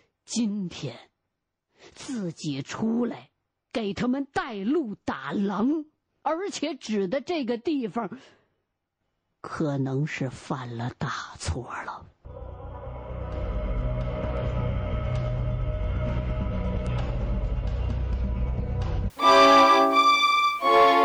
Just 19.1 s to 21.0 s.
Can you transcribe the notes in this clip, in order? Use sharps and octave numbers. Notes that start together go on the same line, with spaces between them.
C#4 E4 G4 D6
D6
C#4 F4 A4 C#6